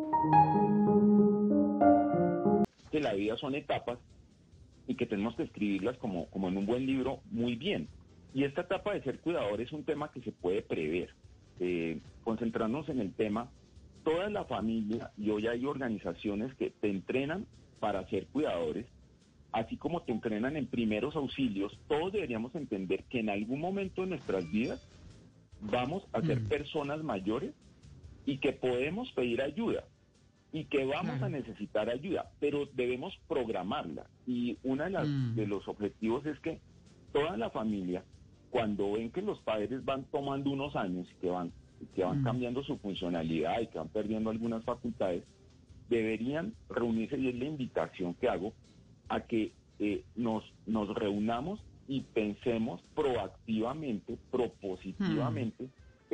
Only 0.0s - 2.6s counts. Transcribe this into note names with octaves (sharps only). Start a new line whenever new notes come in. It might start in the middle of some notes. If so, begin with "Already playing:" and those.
Already playing: D#4
A#5
D#3
G#5
G#3
G#3
G#3
D4
D4 F5
F3
G#3